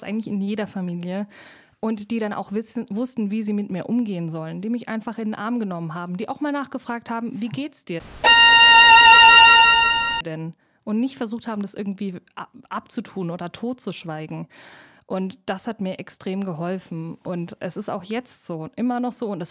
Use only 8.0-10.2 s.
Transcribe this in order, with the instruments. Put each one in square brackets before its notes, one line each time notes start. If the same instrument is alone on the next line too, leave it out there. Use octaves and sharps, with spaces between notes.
[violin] A#5 F6